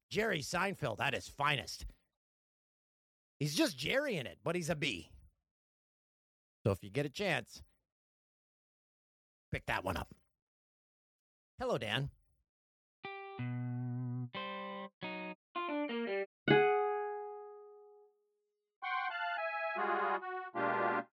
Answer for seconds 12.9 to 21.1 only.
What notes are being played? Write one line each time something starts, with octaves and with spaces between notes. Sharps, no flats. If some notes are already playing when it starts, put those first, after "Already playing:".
G4
B2
G3 C5
F#3 D#4
F4
D4
A#3
G3
G#4 F#5
F#5 G5 C6 C#6
F5 A5 F#6
E5 G#5
G3 G#3 F4 F#4 G#4
F#4
B2 G#3 A#3 D4 F4 G4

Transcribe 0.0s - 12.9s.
Jerry Seinfeld at his finest. He's just Jerry in it, but he's a bee. So if you get a chance, pick that one up. Hello, Dan.